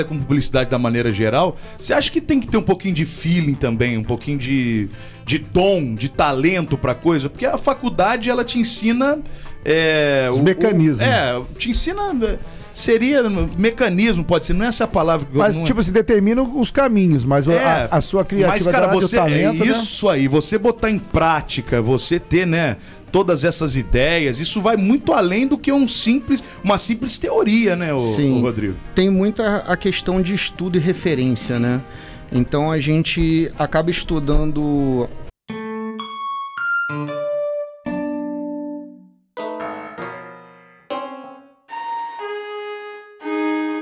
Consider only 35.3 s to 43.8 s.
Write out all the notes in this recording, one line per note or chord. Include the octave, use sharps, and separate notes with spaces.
A3
C#6
F6
D3
D5
F#3 B3 D4
A3 D#4 B4
G#1
B2 F3 A#4 C#5
C4 C#4 C5
A#5
G#4
D#4 G#4